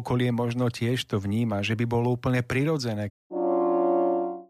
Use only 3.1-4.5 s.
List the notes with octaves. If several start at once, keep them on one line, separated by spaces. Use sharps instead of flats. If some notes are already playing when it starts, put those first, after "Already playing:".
F#3 C#4 D4 F4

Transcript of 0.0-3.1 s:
okolie možno tiež to vníma, že by bolo úplne prirodzené,